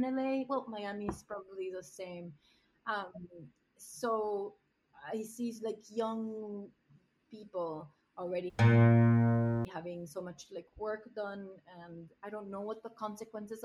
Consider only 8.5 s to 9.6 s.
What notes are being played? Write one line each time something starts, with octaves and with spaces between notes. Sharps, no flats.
A#2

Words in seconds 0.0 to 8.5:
LA. Well, Miami is probably the same. Um, so I see like young people already